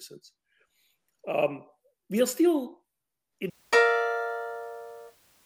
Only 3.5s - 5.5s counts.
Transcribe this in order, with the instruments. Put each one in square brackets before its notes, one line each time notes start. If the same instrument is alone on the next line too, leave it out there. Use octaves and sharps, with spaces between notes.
[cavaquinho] A#4 D5 E5 F5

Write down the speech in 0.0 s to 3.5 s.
sense. Um, we are still in